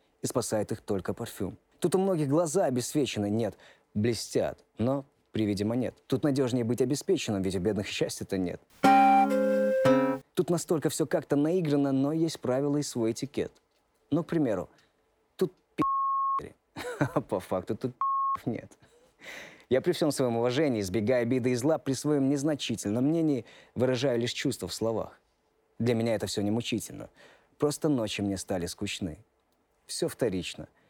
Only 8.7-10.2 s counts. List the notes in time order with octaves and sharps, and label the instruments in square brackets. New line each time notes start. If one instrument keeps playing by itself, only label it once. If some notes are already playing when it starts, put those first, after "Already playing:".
[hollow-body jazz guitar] G#3 C#4 [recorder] G5
[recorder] C5
[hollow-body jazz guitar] C#3 C4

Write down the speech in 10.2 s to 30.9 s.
Тут настолько все как-то наиграно, но есть правила и свой этикет. Ну, к примеру, тут пи***ри, а по факту тут нет. Я при всем своем уважении, избегая обиды и зла, при своем незначительном мнении выражаю лишь чувства в словах. Для меня это все не мучительно. Просто ночи мне стали скучны. Все вторично.